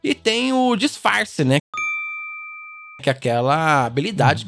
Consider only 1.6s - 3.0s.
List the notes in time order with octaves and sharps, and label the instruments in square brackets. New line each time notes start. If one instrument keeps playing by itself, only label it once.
[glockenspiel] D#6 D7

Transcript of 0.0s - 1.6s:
E tem o disfarce, né?